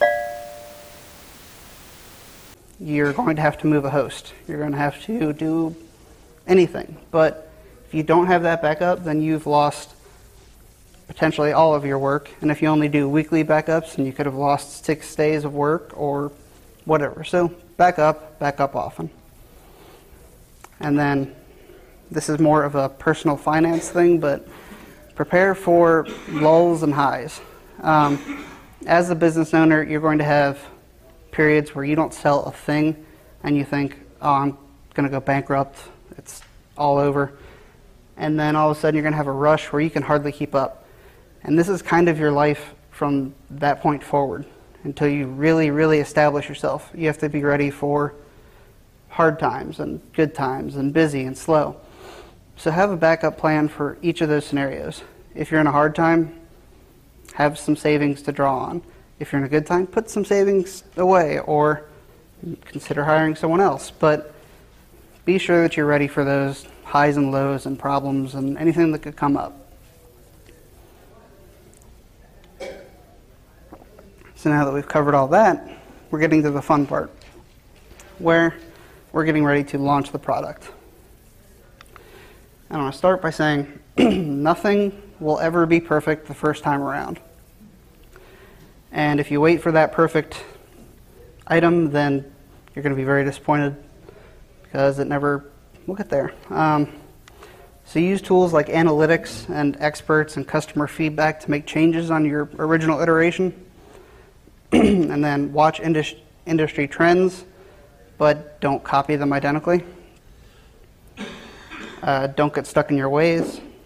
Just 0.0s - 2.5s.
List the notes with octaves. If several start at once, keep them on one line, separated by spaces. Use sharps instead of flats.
D5 F5